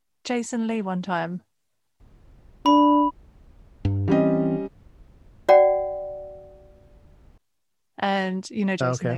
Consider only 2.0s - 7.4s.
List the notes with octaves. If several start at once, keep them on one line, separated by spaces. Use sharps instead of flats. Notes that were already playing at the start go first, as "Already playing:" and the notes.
D4 B5
G2
E3 G3 C4 C#4 D#5
F#4 D5 F#5 G5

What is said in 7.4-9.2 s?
And you know Jason Okay.